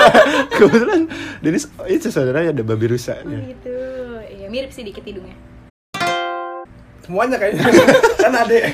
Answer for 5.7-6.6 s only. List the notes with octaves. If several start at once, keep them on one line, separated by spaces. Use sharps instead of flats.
G4
F4
C5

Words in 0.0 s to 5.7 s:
Kebetulan Denis itu saudaranya ada babi rusa. oh gitu iya mirip sih dikit hidungnya